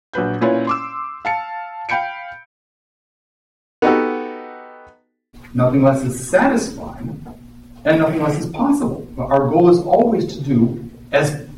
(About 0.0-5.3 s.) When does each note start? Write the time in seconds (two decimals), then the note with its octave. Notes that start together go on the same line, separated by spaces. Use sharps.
0.13 A#1 F#3 B4 G6
0.41 A#2 C#4 E4 F4 B4 C#5
0.67 C6 D6 E6
1.25 F5 A5 C#7
1.89 F5 G5 B5 G6 C#7 D7
3.82 B3 D#4 F#4 G4 A4